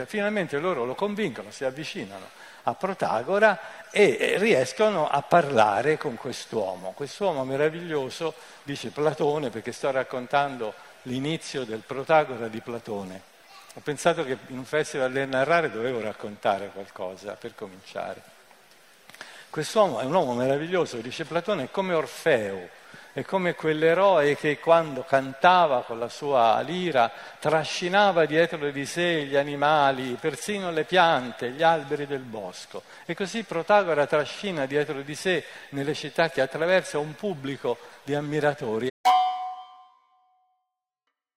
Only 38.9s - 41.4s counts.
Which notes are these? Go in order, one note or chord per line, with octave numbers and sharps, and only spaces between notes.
F#5 B5 C6 D6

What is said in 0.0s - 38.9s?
Finalmente loro lo convincono, si avvicinano a Protagora e riescono a parlare con quest'uomo. Quest'uomo meraviglioso, dice Platone, perché sto raccontando l'inizio del Protagora di Platone. Ho pensato che in un festival del narrare dovevo raccontare qualcosa per cominciare. Quest'uomo è un uomo meraviglioso, dice Platone, è come Orfeo, è come quell'eroe che quando cantava con la sua lira trascinava dietro di sé gli animali, persino le piante, gli alberi del bosco. E così Protagora trascina dietro di sé nelle città che attraversa un pubblico di ammiratori